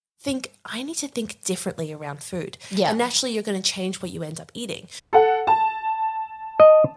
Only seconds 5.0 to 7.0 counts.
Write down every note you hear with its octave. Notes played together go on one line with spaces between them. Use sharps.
A4 F#5
A5
D#5